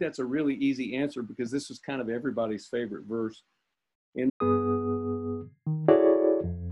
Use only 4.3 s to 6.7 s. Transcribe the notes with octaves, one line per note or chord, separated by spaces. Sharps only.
G2 B3 G#4 D#6
D#3
E4 F#4 G#4 A4 C#5 D5
F2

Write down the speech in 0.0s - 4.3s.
that's a really easy answer because this was kind of everybody's favorite verse. In